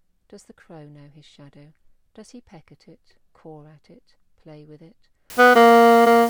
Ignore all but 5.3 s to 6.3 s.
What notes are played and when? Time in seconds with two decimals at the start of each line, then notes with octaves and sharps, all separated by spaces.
5.39 B3
5.55 A#3
6.06 A#3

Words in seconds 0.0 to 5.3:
Does the crow know his shadow? Does he peck at it, caw at it, play with it,